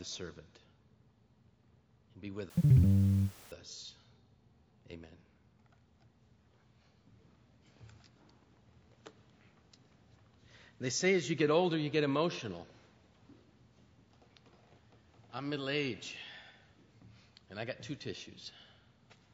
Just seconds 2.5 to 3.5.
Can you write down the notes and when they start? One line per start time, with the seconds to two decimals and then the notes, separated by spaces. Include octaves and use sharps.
2.57 F3
2.64 D3
2.70 C3
2.77 F2
2.83 G2